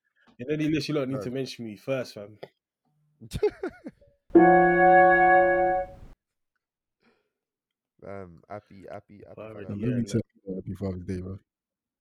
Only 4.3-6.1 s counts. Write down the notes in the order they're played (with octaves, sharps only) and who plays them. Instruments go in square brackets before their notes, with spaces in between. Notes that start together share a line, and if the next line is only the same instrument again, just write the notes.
[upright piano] F3 D#4 F4 [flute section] C#5 F#5